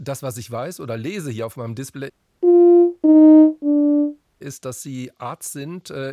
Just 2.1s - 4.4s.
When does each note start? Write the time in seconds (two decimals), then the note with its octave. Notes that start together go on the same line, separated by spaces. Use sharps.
2.43 F4
3.04 D#4
3.64 D4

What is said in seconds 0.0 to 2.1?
das, was ich weiß oder lese hier auf meinem Display,